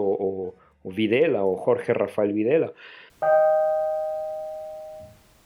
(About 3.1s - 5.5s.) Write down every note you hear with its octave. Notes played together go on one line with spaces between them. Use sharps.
D#5 G5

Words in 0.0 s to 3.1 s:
o, o Videla, o Jorge Rafael Videla,